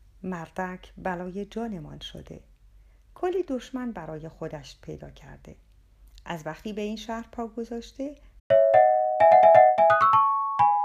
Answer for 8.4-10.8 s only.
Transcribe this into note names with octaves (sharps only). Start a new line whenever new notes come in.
C#5 E5
D#5 F#5
E5 G#5
D#5 F#5
E5 G#5
D#5 F#5
E5 G#5
D#6 F#6
C#6 E6
A5 C#6
G#5 B5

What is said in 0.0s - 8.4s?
مردک بلای جانمان شده. کلی دشمن برای خودش پیدا کرده. از وقتی به این شهر پا گذاشته